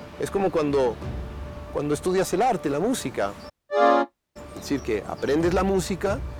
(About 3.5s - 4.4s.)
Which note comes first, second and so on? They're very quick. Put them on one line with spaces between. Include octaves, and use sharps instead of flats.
D5 G#4 F4 A#3 C#4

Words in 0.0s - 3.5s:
es como cuando, cuando estudias el arte, la música.